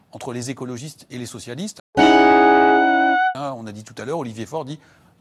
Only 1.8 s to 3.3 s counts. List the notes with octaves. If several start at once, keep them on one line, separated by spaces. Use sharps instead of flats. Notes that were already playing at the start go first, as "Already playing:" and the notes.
C#4 D#4 E4 G#4 F#5